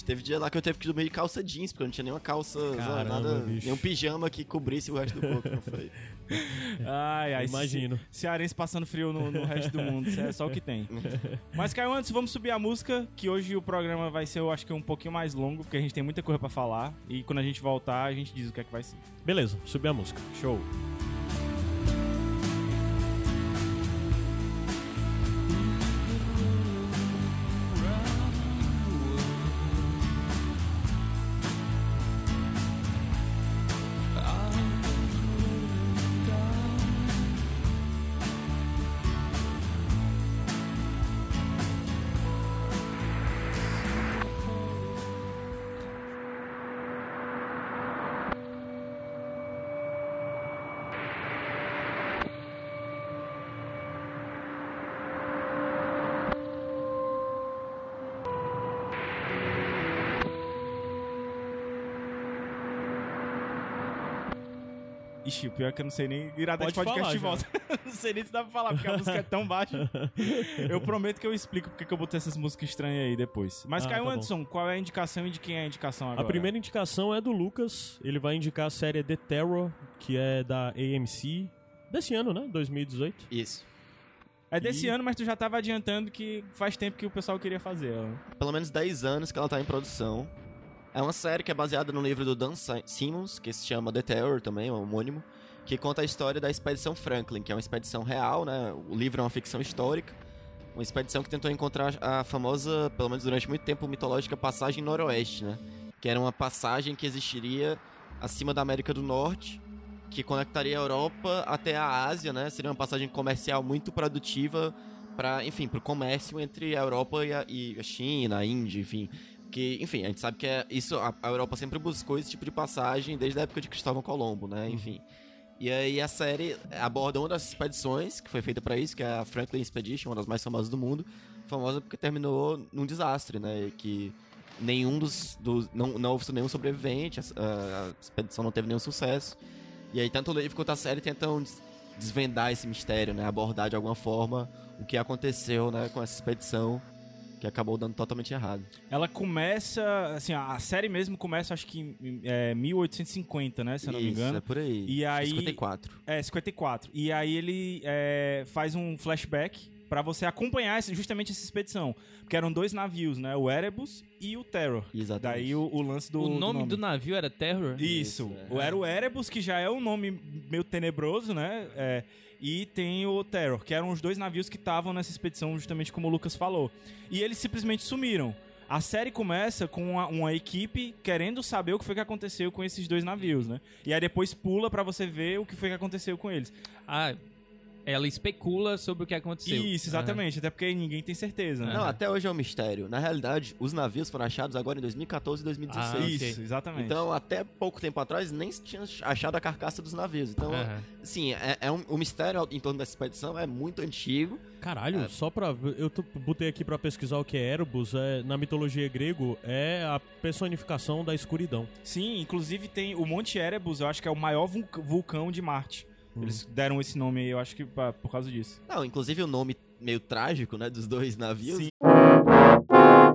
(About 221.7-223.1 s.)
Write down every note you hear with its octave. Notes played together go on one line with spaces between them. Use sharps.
B2 D#3 E3 C#4
E2 A#2 C#3
B2 D#3 C4 F4 F#4 G#4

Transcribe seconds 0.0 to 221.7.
Teve dia lá que eu teve que dormir de calça jeans, porque eu não tinha nenhuma calça, Caramba, nada, bicho. nenhum pijama que cobrisse o resto do corpo, não foi? Ai, ai, Imagino. ce- Cearense passando frio no, no resto do mundo. Isso é só o que tem. Mas, Caio, antes, vamos subir a música, que hoje o programa vai ser, eu acho que um pouquinho mais longo, porque a gente tem muita coisa pra falar. E quando a gente voltar, a gente diz o que é que vai ser. Beleza, subir a música. Show. Ixi, o pior é que eu não sei nem virar de podcast falar, de volta. não sei nem se dá pra falar, porque a música é tão baixa. eu prometo que eu explico porque que eu botei essas músicas estranhas aí depois. Mas, Ah, Caio tá bom. Anderson, qual é a indicação e de quem é a indicação agora? A primeira indicação é do Lucas. Ele vai indicar a série The Terror, que é da AMC. Desse ano, né? 2018. Isso. É desse E- ano, mas tu já tava adiantando que faz tempo que o pessoal queria fazer. ó. Pelo menos 10 anos que ela tá em produção. É uma série que é baseada no livro do Dan Si- Simmons, que se chama The Terror também, é um homônimo, que conta a história da Expedição Franklin, que é uma expedição real, né? O livro é uma ficção histórica, uma expedição que tentou encontrar a famosa, pelo menos durante muito tempo, mitológica passagem noroeste, né? Que era uma passagem que existiria acima da América do Norte, que conectaria a Europa até a Ásia, né? Seria uma passagem comercial muito produtiva para, enfim, para o comércio entre a Europa e a, e a China, a Índia, enfim. Que, enfim, a gente sabe que é isso, a, a Europa sempre buscou esse tipo de passagem desde a época de Cristóvão Colombo, né? Enfim. E aí a série aborda uma das expedições que foi feita para isso, que é a Franklin Expedition, uma das mais famosas do mundo. Famosa porque terminou num desastre, né? Que nenhum dos. dos não, não houve nenhum sobrevivente, a, a expedição não teve nenhum sucesso. E aí tanto o livro quanto a série tentam des- desvendar esse mistério, né? Abordar de alguma forma o que aconteceu, né, com essa expedição que acabou dando totalmente errado. Ela começa, assim, a série mesmo começa, acho que em é, 1850, né? Se eu não me Isso, engano. é por aí. E aí- 54. É, 54. E aí ele é, faz um flashback pra você acompanhar esse- justamente essa expedição. Porque eram dois navios, né? O Erebus e o Terror. Exatamente. Daí o, o lance do o do nome do navio era Terror? Isso. Isso, O- Era o Erebus, que já é um nome meio tenebroso, né? É, e tem o Terror, que eram os dois navios que estavam nessa expedição, justamente como o Lucas falou. E eles simplesmente sumiram. A série começa com uma, uma equipe querendo saber o que foi que aconteceu com esses dois navios, né? E aí depois pula pra você ver o que foi que aconteceu com eles. Ah, ela especula sobre o que aconteceu. Isso, exatamente. Até porque ninguém tem certeza, né? Não, até hoje é um mistério. Na realidade, os navios foram achados agora em 2014 e 2016. Ah, Isso, ok. exatamente. Então, até pouco tempo atrás, nem se tinha achado a carcaça dos navios. Então, assim, é, é um, o mistério em torno dessa expedição é muito antigo. Caralho, só pra. Eu botei aqui pra pesquisar o que é Erebus. É, na mitologia grego, é a personificação da escuridão. Sim, inclusive tem o Monte Erebus, eu acho que é o maior vulc- vulcão de Marte. Eles deram esse nome aí, eu acho que pra- por causa disso. Não, inclusive o nome meio trágico, né, dos dois navios Sim.